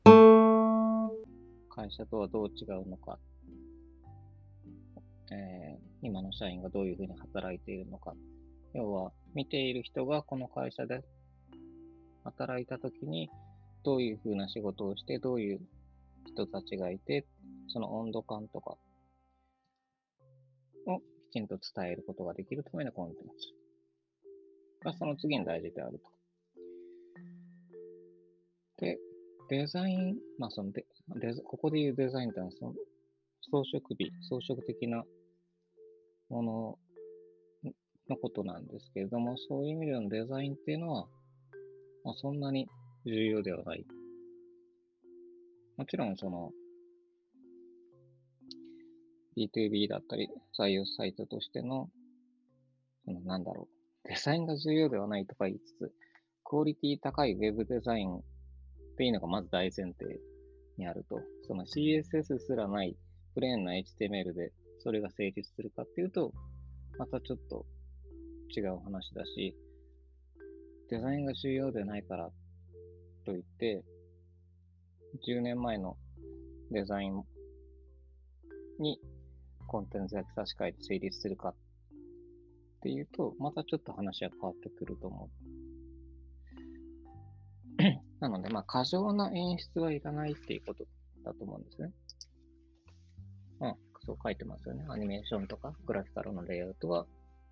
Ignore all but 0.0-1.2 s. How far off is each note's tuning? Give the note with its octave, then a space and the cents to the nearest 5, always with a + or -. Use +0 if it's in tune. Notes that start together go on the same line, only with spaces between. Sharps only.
A3 +15 A5 +0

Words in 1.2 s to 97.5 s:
会社とはどう違うのか、えー、今の社員がどういうふうに働いているのか、要は見ている人がこの会社で働いたときに、どういうふうな仕事をして、どういう人たちがいて、その温度感とかをきちんと伝えることができるためのコンテンツがその次に大事であると。で、デザイン、まあそのデデここで言うデザインというのはその装飾美、装飾的なもののことなんですけれども、そういう意味でのデザインっていうのは、まあ、そんなに重要ではない。もちろん、その、B2B だったり、採用サイトとしての、その、なんだろう、デザインが重要ではないとか言いつつ、クオリティ高い Web デザインっ ていうのがまず大前提 にあると、その CSS すらない プレーンな HTML でそれが成立するかっていうと、またちょっと違う話だし、デザインが重要でないからといって、10年前の デザインにコンテンツが差し替えて成立するかっていうと、またちょっと話は変わってくると思う。なので、まあ、過剰な演出はいらないっていうことだと思うんですね。うん、そう書いてますよね。アニメーションとかグラフィカルのレイアウトは